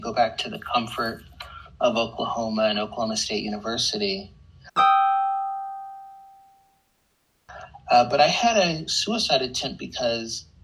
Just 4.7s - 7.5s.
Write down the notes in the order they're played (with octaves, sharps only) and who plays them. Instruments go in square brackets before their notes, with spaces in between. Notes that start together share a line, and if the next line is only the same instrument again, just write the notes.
[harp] G5 D#6 E6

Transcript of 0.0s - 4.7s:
go back to the comfort of Oklahoma and Oklahoma State University.